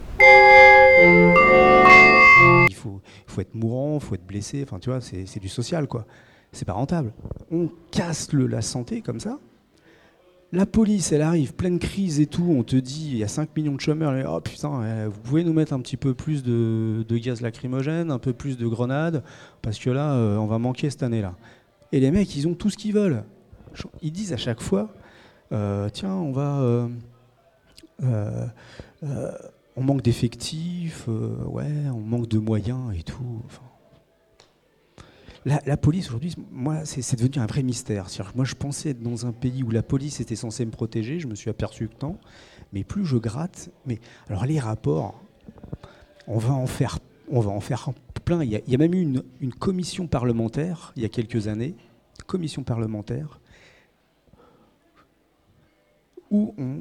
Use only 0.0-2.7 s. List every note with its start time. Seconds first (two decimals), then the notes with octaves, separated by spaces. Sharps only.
0.20 G4 C5 G#5 C7
0.97 F3 A4
1.36 G1 A3 F#4 D6
1.85 C#6 C7
2.35 C3 F3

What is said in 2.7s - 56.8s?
Il faut, faut être mourant, il faut être blessé. Enfin, tu vois, c'est c'est du social, quoi. C'est pas rentable. On casse le, la santé comme ça. La police, elle arrive, pleine crise et tout. On te dit, il y a 5 millions de chômeurs. Oh putain, euh, vous pouvez nous mettre un petit peu plus de, gaz lacrymogène, un peu plus de grenades, parce que là, euh, on va manquer cette année-là. Et les mecs, ils ont tout ce qu'ils veulent. Ils disent à chaque fois, euh, tiens, on va. on manque d'effectifs, ouais, on manque de moyens et tout. Enfin, la, police aujourd'hui, moi, c'est devenu un vrai mystère. Moi, je pensais être dans un pays où la police était censée me protéger. Je me suis aperçu que non. Mais plus je gratte, mais alors les rapports, on va en faire, plein. Il y a, même eu une, commission parlementaire il y a quelques années, commission parlementaire, où